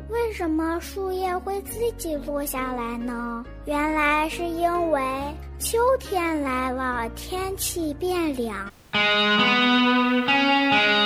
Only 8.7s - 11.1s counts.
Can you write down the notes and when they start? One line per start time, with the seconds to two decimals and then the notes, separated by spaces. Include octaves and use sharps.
8.95 G#3
9.39 B3
10.28 C#4
10.72 G#3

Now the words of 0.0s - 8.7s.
为什么树叶会自己落下来呢？原来是因为秋天来了，天气变凉